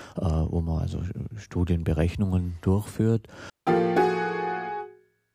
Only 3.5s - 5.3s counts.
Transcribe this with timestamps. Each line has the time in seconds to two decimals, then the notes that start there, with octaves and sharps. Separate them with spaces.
3.67 A2 F3 A#3 F4 G4
3.96 F#4 G#4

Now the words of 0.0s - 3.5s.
wo man also Studienberechnungen durchführt